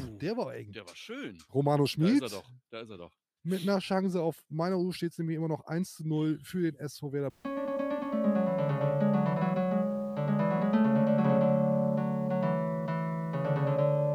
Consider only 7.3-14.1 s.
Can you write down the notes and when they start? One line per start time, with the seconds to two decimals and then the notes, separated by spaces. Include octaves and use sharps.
7.45 C#4
7.57 D4
7.67 C#4
7.79 C#4
7.90 D4
8.02 C#4
8.12 A3
8.24 G#3
8.35 F#3
8.46 E3
8.58 D3
8.69 C#3
8.81 D3
9.00 G#3
9.13 F#3
9.26 E3
9.36 E3
9.41 F#3
9.56 F#3
9.71 G#3
10.16 D3
10.28 G#3
10.39 E3
10.50 F#3
10.61 G#3
10.73 A3
10.84 C#3
10.95 D3
11.07 D3
11.18 F#3
11.24 C#3
11.29 D3
11.41 D3
11.97 F#3
12.30 F#3
12.42 E3
12.88 E3
13.33 C#3
13.44 D3
13.56 C#3
13.67 D3
13.78 D3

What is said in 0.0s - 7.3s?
der war eng. Der war schön. Romano Da ist Schmid er doch. Da ist er doch. Mit einer Chance. Auf meiner Uhr steht es nämlich immer noch 1 zu 0 für den SV Werder